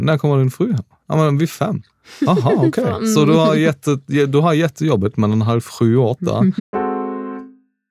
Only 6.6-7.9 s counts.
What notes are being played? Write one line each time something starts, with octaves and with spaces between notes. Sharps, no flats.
G#3 C4 F#4 A4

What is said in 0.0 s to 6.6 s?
När kommer din fru hem? Ja, men vid fem. Aha, okej. Så du har, jätte, du har jättejobbigt mellan halv sju och åtta